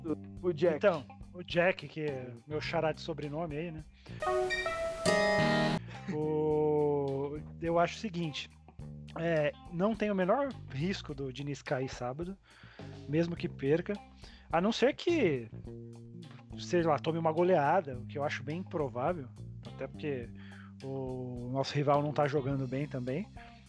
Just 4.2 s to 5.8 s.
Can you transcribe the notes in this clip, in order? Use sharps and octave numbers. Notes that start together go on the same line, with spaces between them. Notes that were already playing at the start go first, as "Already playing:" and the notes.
F#4 D#5
A#6 D7
E5
G3 G#4 D#5
D#3 A#3